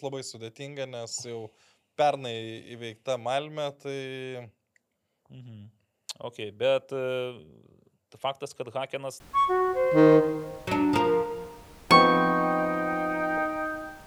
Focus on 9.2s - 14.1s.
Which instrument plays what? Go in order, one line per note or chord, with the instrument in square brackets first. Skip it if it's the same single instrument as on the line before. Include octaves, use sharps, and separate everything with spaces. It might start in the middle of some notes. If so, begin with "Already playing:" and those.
[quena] C#6
F#4
C5
[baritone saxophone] D#3
[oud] F#3 D4
F3 A#4
[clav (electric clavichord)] F3 B3 C4 [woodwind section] D#4 G5 [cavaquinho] C#6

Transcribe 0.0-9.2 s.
labai sudėtinga, nes jau pernai įveikta Malmė, tai... Mhm. Ok, bet e, faktas, kad Hakenas